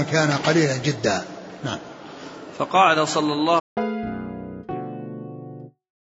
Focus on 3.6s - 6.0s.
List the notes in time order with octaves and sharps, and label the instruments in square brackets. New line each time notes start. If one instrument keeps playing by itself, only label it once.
[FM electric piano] A3 [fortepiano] G#4 B4 F5
[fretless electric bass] B1 F#2
[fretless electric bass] B2 D3 F3 [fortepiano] F#4